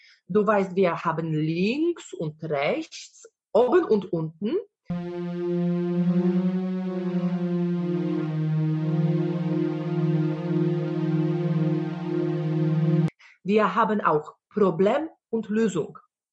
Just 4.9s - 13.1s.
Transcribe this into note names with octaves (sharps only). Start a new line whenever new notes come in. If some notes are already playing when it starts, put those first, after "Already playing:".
Already playing: F3
F#3
F3
D#3
F3